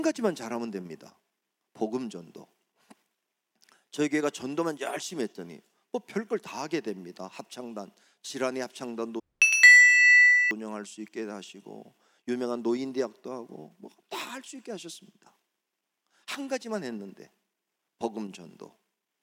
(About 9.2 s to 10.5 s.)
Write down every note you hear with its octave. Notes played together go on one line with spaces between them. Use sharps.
E7
E7
B6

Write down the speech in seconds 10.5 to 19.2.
운영할 수 있게 하시고 유명한 노인 대학도 하고 뭐다할수 있게 하셨습니다. 한 가지만 했는데 복음 전도.